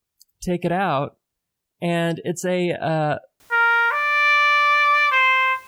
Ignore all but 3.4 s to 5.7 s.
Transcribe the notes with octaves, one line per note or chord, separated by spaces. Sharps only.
A#4
D5
C5